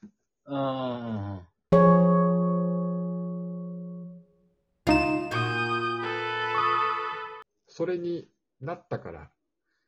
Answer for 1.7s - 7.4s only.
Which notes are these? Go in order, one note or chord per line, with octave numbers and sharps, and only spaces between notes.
F3 G#4 C#5
C#2 D#4 F4 E7
A#2 F#4 D#6 G6
A4 B4
C#6 D#6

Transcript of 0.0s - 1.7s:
うーん。